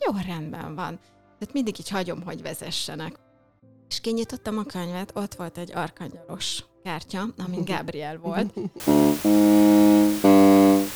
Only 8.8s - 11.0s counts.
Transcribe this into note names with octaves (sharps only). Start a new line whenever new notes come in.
D2
G#2
G2